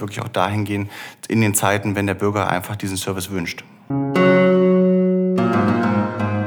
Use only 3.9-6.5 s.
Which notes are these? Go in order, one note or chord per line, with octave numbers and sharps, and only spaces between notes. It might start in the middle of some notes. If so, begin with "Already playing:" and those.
Already playing: C#3
F#3
A#2
G#2
A#2
G#2
G#2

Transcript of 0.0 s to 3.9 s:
wirklich auch dahin gehen, in den Zeiten, wenn der Bürger einfach diesen Service wünscht.